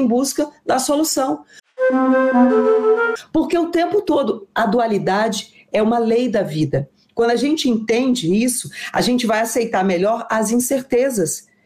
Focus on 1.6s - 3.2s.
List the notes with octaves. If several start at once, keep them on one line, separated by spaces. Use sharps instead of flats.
C5
C4
C5
B3
A4
A4
A4
A#4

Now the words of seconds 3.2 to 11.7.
Porque o tempo todo a dualidade é uma lei da vida. Quando a gente entende isso, a gente vai aceitar melhor as incertezas.